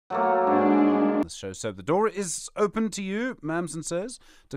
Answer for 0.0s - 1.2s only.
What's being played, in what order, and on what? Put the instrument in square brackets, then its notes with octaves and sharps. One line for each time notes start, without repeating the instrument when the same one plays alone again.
[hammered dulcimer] F#3 A3 A#3
[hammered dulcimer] G#2 [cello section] G#3 D4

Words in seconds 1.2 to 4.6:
the show. So the door is open to you, ma'ams and sirs, to